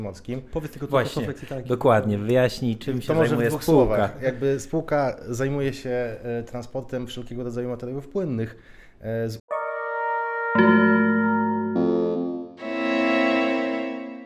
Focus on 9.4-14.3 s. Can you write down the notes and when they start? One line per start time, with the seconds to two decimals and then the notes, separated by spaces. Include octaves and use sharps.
9.51 A#4 D5 D#5 C#6
10.55 G#2 F3 F#3 A3 F#4
11.75 F2
12.62 A#3 C4 E4 C#5 E5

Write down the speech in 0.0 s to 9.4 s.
morskim. Powiedz tylko Właśnie, fleksitanki. Dokładnie, wyjaśnij czym się zajmuje spółka. Słowach. Jakby spółka zajmuje się transportem wszelkiego rodzaju materiałów płynnych z